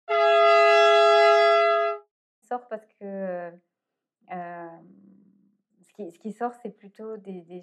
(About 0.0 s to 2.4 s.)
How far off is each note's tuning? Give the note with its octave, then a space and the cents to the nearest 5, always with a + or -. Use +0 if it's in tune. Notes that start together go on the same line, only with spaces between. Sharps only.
G#4 +0 E5 +35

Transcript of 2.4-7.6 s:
sort parce que euh, ce, qui, ce qui sort, c'est plutôt des,